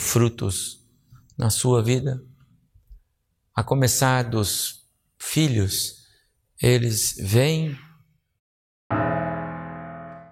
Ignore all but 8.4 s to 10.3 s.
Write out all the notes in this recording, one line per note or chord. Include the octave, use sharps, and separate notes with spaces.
B1 E2 G#2 E3